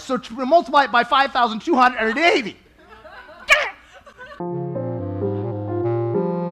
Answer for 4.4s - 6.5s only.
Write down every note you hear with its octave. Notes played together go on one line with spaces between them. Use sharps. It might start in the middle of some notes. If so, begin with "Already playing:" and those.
Already playing: F3
C#3
A#2 C4
G2
G#2 G3
A#2
G#2
F4
A#2
F3 G3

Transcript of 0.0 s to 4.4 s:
So multiply it by 5,280.